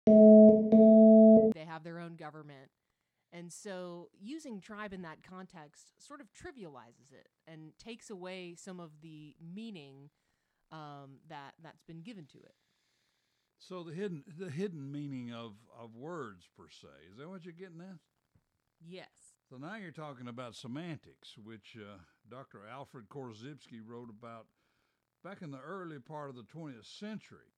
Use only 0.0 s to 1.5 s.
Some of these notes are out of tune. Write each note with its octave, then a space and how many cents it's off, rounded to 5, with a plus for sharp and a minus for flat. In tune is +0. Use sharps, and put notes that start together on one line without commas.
A3 -35
A3 +0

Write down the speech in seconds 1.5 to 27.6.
They have their own government, and so using tribe in that context sort of trivializes it and takes away some of the meaning um, that that's been given to it. So the hidden the hidden meaning of, of words per se is that what you're getting at? Yes. So now you're talking about semantics, which uh, Dr. Alfred Korzybski wrote about back in the early part of the 20th century.